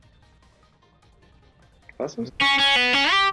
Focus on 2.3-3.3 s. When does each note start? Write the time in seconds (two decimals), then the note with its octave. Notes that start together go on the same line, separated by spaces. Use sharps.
2.41 C#4
2.59 C#4
2.76 B3
2.93 C#4
3.11 G4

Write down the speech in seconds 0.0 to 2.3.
Was ist?